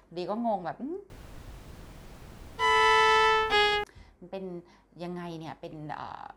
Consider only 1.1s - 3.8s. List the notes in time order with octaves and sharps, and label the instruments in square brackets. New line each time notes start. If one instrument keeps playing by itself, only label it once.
[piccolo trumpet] A4 [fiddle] B5
[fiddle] G#4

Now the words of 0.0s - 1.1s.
ดีก็งงแบบ